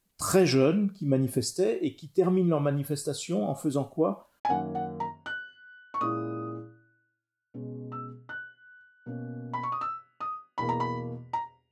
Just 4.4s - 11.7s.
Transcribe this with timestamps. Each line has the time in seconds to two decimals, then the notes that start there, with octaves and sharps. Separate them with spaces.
4.45 G#5
4.49 F#2 D#3 A#3 C#4 F#5
4.75 F#5
5.00 A#5
5.26 F#6
5.94 C#6
6.01 A#2 G#3 C#4 E4 D#6
7.54 B2 G#3 C#4
7.92 E6
8.29 F#6
9.06 B2 A#3 C#4
9.53 B5
9.63 C#6
9.72 D#6
9.81 E6
10.20 D#6
10.58 E2 B2 A#3 B5
10.69 A#5
10.80 B5
11.33 A#5